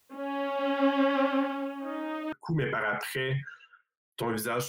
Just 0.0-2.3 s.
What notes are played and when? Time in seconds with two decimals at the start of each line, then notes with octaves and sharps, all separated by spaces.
0.15 C#4
1.84 D#4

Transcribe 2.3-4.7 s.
coup, mais par après, ton visage